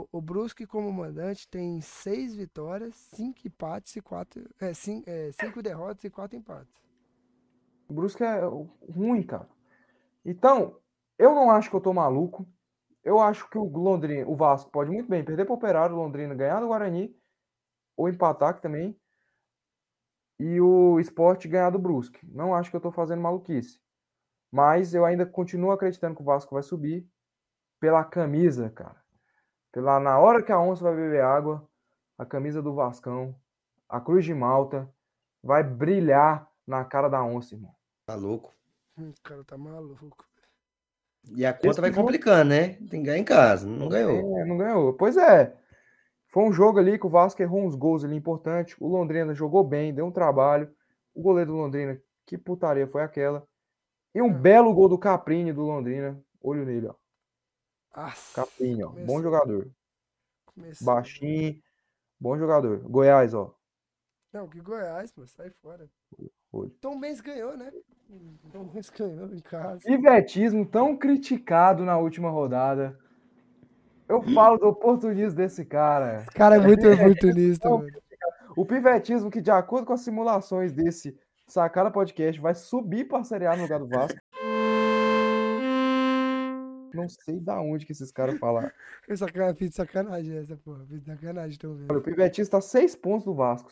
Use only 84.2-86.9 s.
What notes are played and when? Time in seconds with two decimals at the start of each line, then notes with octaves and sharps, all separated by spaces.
84.38 A3 C5
85.61 C4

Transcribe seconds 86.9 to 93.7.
Não sei da onde que esses caras falaram. Sacana- fiz de sacanagem essa, porra. Fiz de sacanagem, Tom Benz. Olha, o pivetismo tá seis pontos do Vasco.